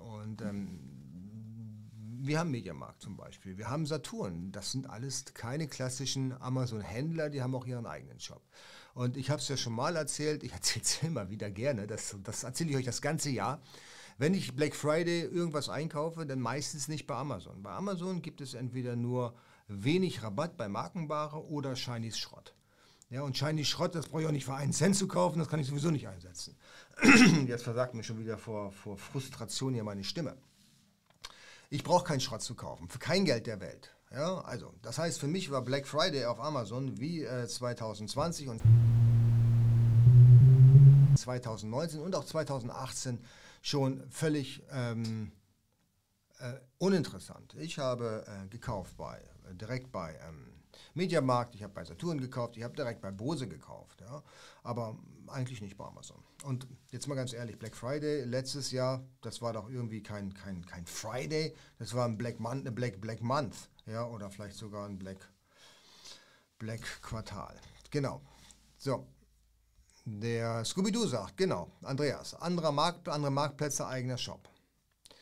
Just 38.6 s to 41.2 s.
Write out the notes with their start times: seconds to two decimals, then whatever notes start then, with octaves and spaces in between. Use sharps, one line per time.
38.65 A2
38.70 A#2
40.06 B2
40.41 C3
40.75 C#3